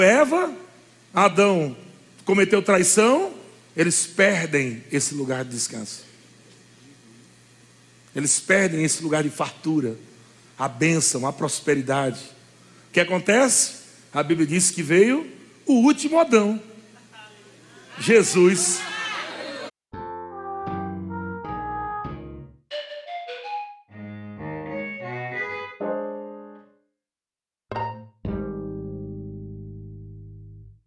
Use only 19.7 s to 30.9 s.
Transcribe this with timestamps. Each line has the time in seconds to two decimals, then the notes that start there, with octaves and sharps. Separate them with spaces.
19.93 F2 A4
20.31 G4
20.66 F#2 A#2 E3
21.10 A#4
21.44 A#1 D#3 G#4
22.04 C#2 A#2 D#3
22.71 D5
22.89 D5
23.07 F5
23.27 B4
23.43 G#5
23.89 G#2 G#3
24.37 D#2
24.69 G#3 C#5
25.03 B2 F#4
25.34 G#4 B4
25.80 G#3 D4 G#4 C5 C#5 D#5
27.71 A2 C5 A#5
28.25 G#1 G#2 D3 G3